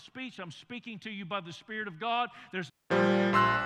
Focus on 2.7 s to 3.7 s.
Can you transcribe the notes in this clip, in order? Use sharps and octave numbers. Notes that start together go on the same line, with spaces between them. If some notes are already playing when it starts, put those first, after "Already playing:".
A#2 F3 G3
A#1 C6 E6 F#6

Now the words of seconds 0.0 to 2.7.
speech. I'm speaking to you by the Spirit of God. There's